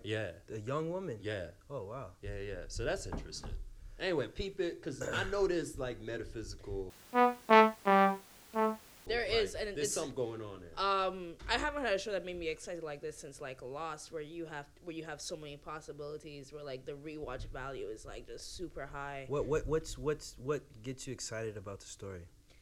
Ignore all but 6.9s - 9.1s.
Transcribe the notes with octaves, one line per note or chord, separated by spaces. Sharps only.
B3
A3
G3
A3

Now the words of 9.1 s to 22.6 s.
There like, is, and there's it's- something going on there. Um, I haven't had a show that made me excited like this since like Lost, where you have where you have so many possibilities, where like the rewatch value is like just super high. What what what's what's what gets you excited about the story?